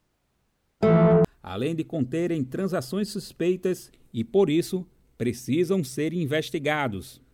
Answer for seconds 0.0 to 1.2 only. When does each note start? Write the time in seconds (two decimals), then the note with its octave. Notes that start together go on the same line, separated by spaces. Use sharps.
0.82 E3 F3 A3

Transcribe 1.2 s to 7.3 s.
além de conterem transações suspeitas e, por isso, precisam ser investigados.